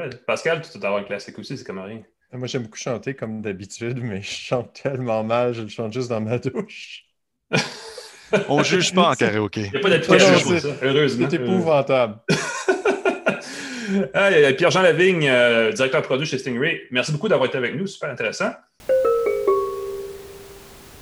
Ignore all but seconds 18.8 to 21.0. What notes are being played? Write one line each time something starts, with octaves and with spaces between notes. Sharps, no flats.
C5
A#4
G#4
G4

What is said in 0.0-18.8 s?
Pascal, tu dois avoir un classique aussi, c'est comme rien. Moi, j'aime beaucoup chanter comme d'habitude, mais je chante tellement mal, je le chante juste dans ma douche. On ne juge pas en karaoké. Il n'y a pas d'application pour ça, heureusement. C'est épouvantable. Pierre-Jean Lavigne, euh, directeur produit chez Stingray, merci beaucoup d'avoir été avec nous, super intéressant.